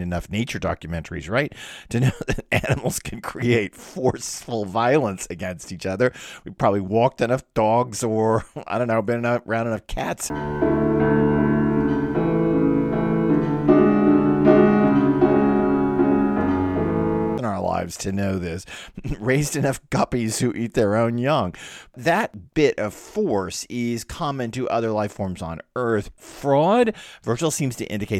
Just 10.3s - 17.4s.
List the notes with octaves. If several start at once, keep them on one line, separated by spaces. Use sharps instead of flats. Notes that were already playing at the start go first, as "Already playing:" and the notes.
Already playing: D2
D3 A3 E4
D2
D3 A3 E4
C#3
E3 A3
C#3
E3 A3
D3
G#3 D4 F#4
D3
G#3 D4 F#4
C#3
G#3 C#4 F#4
C#3
G#3 C#4 F#4
F#2
E3 A3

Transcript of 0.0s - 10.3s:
enough nature documentaries, right, to know that animals can create forceful violence against each other. We've probably walked enough dogs or, I don't know, been around enough cats